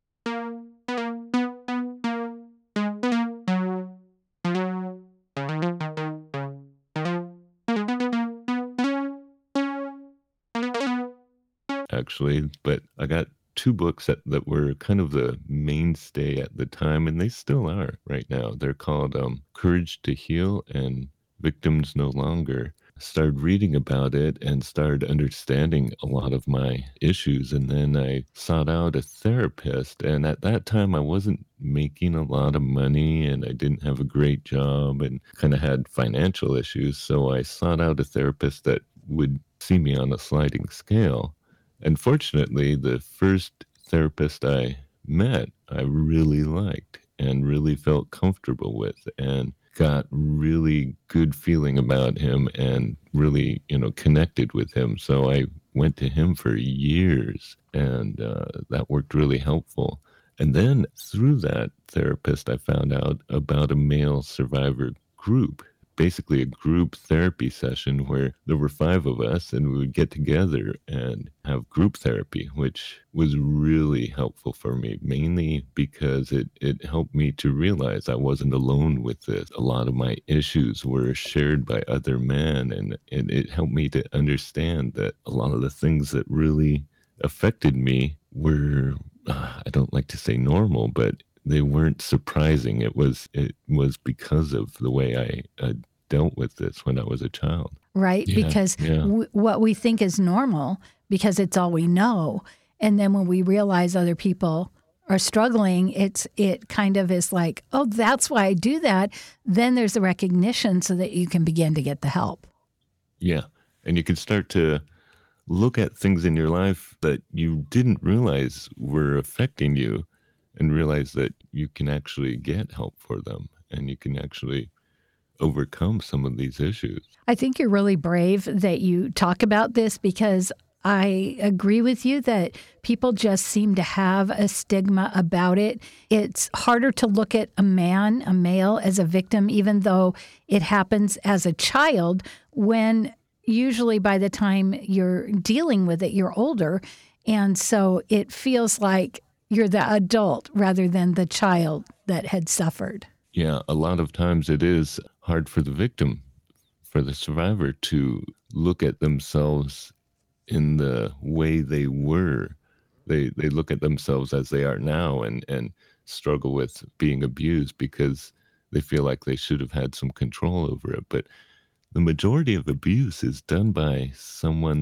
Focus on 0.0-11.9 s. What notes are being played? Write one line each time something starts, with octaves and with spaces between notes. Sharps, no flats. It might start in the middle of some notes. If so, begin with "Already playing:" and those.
A#3
B3
A#3
B3
B3
A#3
G#3
B3
A#3
F#3
F3
F#3
C#3
D#3
F3
D#3
D#3
C#3
D#3
F3
A#3
G#3
B3
B3
A#3
B3
B3
C#4
C#4
A#3
B3
A#3
C#4
B3
C#4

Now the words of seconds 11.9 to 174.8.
actually, but I got two books that, that were kind of the mainstay at the time, and they still are right now. They're called um, Courage to Heal and Victims No Longer. Started reading about it and started understanding a lot of my issues. And then I sought out a therapist. And at that time, I wasn't making a lot of money and I didn't have a great job and kind of had financial issues. So I sought out a therapist that would see me on a sliding scale. Unfortunately, the first therapist I met, I really liked and really felt comfortable with and got really good feeling about him and really, you know, connected with him. So I went to him for years and uh, that worked really helpful. And then through that therapist, I found out about a male survivor group basically a group therapy session where there were five of us and we would get together and have group therapy, which was really helpful for me, mainly because it, it helped me to realize I wasn't alone with this. A lot of my issues were shared by other men, and, and it helped me to understand that a lot of the things that really affected me were, uh, I don't like to say normal, but they weren't surprising. It was it was because of the way I uh, dealt with this when I was a child. Right, yeah, because yeah. W- what we think is normal because it's all we know, and then when we realize other people are struggling, it's it kind of is like, oh, that's why I do that. Then there's the recognition so that you can begin to get the help. Yeah, and you can start to look at things in your life that you didn't realize were affecting you and realize that you can actually get help for them and you can actually overcome some of these issues. I think you're really brave that you talk about this because I agree with you that people just seem to have a stigma about it. It's harder to look at a man, a male, as a victim, even though it happens as a child when usually by the time you're dealing with it, you're older. And so it feels like you're the adult rather than the child that had suffered. Yeah, a lot of times it is hard for the victim, for the survivor to look at themselves in the way they were. They they look at themselves as they are now and and struggle with being abused because they feel like they should have had some control over it. But the majority of abuse is done by someone,